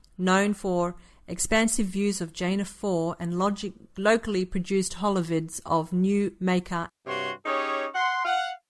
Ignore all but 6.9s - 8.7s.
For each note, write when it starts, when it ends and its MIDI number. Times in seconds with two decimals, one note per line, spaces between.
7.07 7.31 43
7.07 7.31 48
7.07 7.31 66
7.07 7.31 73
7.07 7.31 84
7.46 7.86 61
7.46 7.86 63
7.46 7.86 67
7.46 7.86 68
7.46 7.86 73
7.95 8.23 78
7.95 8.23 84
8.25 8.51 77
8.25 8.51 78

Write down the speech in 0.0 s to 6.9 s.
known for expansive views of Jaina 4 and logic, locally produced holovids of New Maker